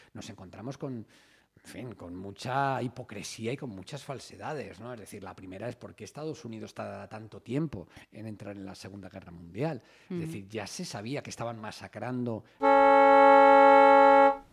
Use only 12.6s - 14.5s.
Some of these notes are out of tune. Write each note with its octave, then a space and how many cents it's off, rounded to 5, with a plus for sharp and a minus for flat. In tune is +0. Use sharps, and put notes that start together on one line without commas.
C#4 -10 A4 +0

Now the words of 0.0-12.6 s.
nos encontramos con en fin, con mucha hipocresía y con muchas falsedades, ¿no? Es decir, la primera es por qué Estados Unidos está tanto tiempo en entrar en la Segunda Guerra Mundial. Es decir, ya se sabía que estaban masacrando